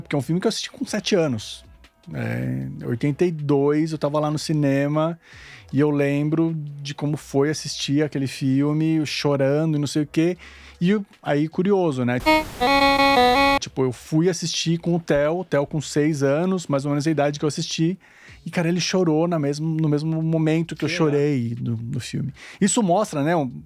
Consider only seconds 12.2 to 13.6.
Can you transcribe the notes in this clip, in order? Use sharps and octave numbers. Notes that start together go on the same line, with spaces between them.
D#4
B3
C#4
C#4
C#4
B3
C#4